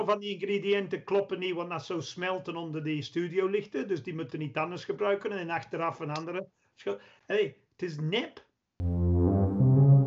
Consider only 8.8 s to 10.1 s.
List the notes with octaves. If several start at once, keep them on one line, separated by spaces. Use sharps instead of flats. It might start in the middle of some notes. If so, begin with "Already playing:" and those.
Already playing: F2
G2
C3
C#3